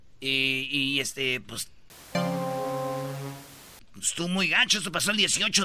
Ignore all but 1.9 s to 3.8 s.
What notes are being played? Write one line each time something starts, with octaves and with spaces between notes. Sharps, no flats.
C#3 F3 C4 D5 C6